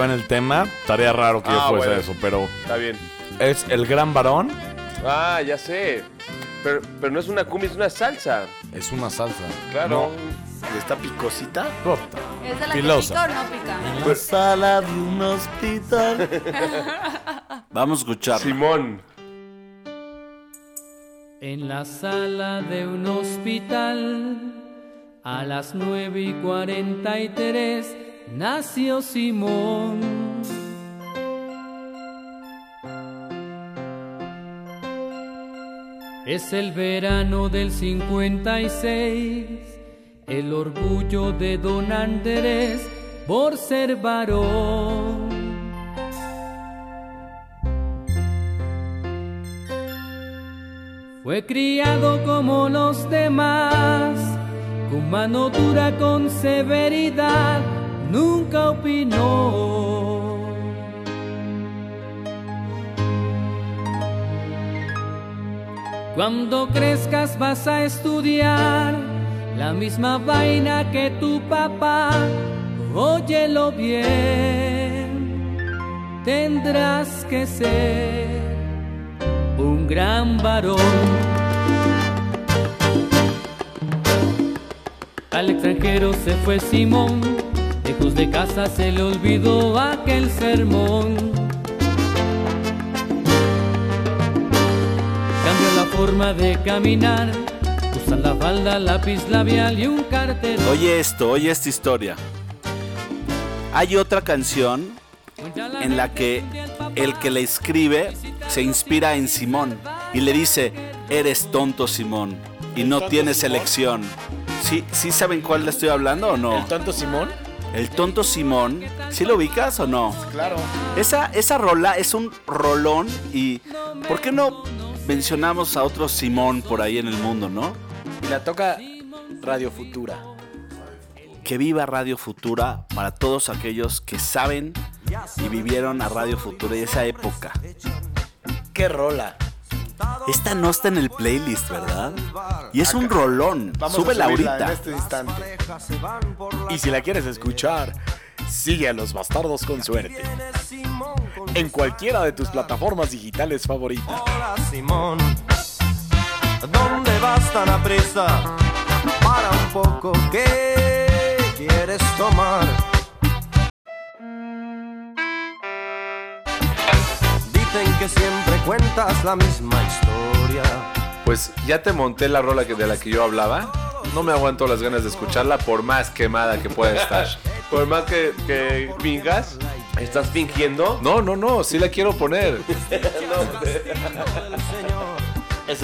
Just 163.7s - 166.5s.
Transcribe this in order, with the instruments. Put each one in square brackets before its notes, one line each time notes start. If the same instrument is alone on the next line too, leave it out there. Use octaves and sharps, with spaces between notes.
[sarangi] E5
A#3
[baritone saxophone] E4 [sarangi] C6
[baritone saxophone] G3 [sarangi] E5